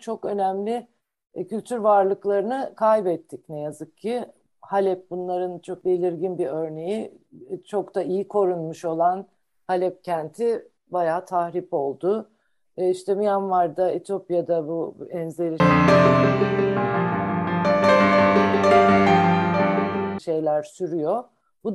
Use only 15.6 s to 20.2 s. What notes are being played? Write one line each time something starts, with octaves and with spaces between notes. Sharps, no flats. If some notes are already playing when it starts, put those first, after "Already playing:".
Already playing: F2 D3 C5
F2
C3 D5
C3
G3
G3
G3
A#2
F3
G2
F3
F3
G2 D5
G2 D5
C5
G2
D5
G2
G3
G3
D5
G3 F5
G2
F3 G5
F3
F3
D5
G2
G3
G3